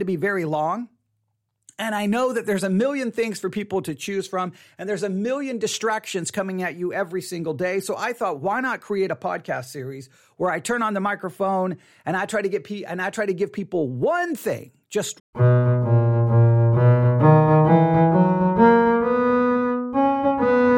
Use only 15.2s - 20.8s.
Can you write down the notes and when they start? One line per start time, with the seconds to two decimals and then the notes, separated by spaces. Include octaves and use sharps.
15.36 B2
15.82 A#2
16.27 A#2
16.73 B2
17.20 D#3
17.65 E3
18.12 F#3
18.57 A#3
19.02 B3
19.94 C#4
20.40 B3